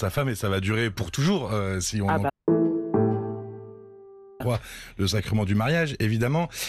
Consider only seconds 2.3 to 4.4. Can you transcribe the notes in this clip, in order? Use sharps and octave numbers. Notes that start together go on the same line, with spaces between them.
E3 A3
A2 G4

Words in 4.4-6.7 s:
croit le sacrement du mariage évidemment.